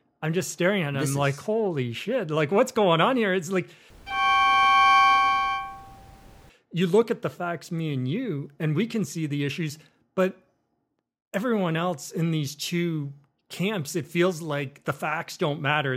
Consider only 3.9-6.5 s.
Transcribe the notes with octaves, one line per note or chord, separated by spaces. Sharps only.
G5 C#6